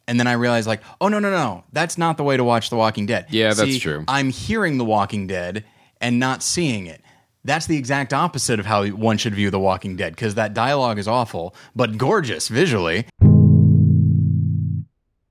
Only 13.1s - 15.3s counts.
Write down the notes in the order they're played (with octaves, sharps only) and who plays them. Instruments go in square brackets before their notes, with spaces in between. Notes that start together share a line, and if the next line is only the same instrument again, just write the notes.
[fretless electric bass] G2 B2 D#3 G#3